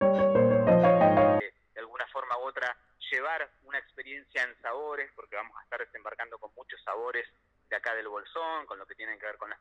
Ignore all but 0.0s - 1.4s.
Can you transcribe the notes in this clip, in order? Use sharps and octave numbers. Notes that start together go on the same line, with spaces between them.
G3 C#5
C#5
A#2 C5
C#5
F3 C5 D#5
C#5 F5
G#2 D#5 G5
C#5 F5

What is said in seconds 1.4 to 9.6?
de alguna forma u otra llevar una experiencia en sabores, porque vamos a estar desembarcando con muchos sabores de acá del Bolsón, con lo que tienen que ver con las